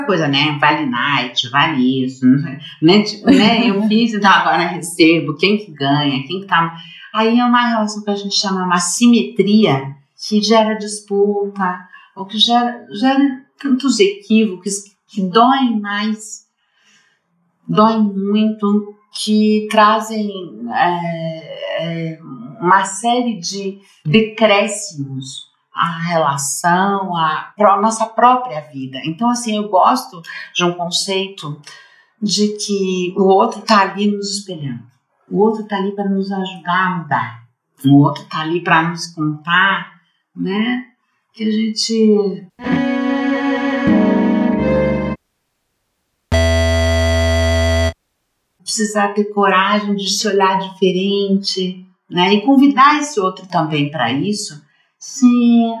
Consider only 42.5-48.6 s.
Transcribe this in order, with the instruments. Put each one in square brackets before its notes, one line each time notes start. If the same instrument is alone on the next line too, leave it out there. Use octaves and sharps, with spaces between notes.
[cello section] B3 C#4
[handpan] G3 A3 D#4
[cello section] D2 C5
[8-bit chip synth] E2 E5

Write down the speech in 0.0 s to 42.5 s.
coisa, né? Vale night, vale isso, né? Tipo, né? Eu fiz, então agora recebo, quem que ganha, quem que tá. Aí é uma relação que a gente chama uma simetria que gera disputa, ou que gera, gera tantos equívocos que doem mais, doem muito, que trazem é, é, uma série de decréscimos à relação, à, à nossa própria vida. Então, assim, eu gosto de um conceito de que o outro está ali nos espelhando, o outro está ali para nos ajudar a mudar, o outro está ali para nos contar né? Que a gente